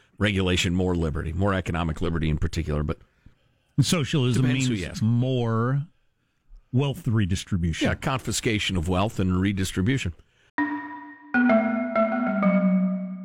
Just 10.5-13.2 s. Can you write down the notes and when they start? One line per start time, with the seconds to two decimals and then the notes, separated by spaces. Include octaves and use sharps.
10.58 D4
11.34 B3
11.49 A3
11.96 A3
12.12 B3
12.27 G3
12.43 F#3